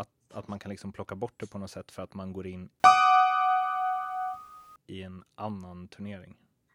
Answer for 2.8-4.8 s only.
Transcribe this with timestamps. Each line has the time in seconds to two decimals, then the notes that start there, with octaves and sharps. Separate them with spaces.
2.84 F#5 D6 D#6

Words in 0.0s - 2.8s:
att man kan liksom plocka bort det på något sätt för att man går in